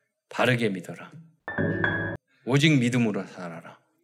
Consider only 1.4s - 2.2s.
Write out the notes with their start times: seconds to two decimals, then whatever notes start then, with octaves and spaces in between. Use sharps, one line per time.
1.48 A6
1.58 G#1 F#2 E3 G#3 G#6
1.84 G#6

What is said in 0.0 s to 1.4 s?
바르게 믿어라.